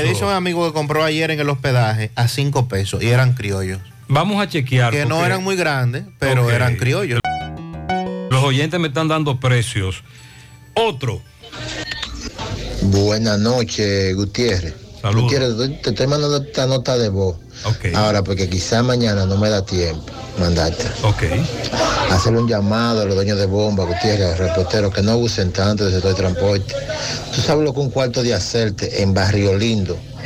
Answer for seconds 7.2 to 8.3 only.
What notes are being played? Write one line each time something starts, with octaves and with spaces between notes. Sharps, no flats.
D#2 F#5
D#2
E3
D#2
F#3 F#5
B4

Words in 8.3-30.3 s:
Los oyentes me están dando precios. Otro. Buenas noches, Gutiérrez. Saludos. Gutiérrez, te estoy mandando esta nota de voz. Ahora, porque quizá mañana no me da tiempo mandarte. Ok. Hacerle un llamado a los dueños de bomba, Gutiérrez, reporteros, que no abusen tanto del sector de transporte. Tú sabes lo que un cuarto de hacerte en Barrio Lindo,